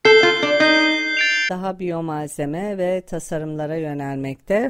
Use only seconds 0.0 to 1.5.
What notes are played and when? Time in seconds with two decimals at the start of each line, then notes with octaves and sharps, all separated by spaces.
0.05 A4 G6 C7 G7
0.23 F4
0.43 D4
0.60 D#4 G6 C7 G7
1.17 A6 D7 F7